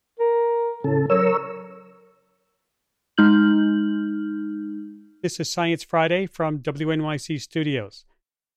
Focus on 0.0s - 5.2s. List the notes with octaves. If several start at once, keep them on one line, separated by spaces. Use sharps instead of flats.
A#4
A2 C#3 A4
F#3 A#4 C#5 E6
G#3 D#4 F6 G6 F#7